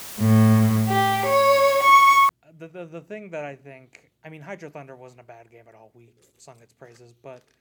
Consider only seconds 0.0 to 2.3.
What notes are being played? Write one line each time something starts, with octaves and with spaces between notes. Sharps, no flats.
A2
G4
C#5
C#6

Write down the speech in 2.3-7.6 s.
the the the thing that I think I mean Hydro Thunder wasn't a bad game at all. We sung its praises, but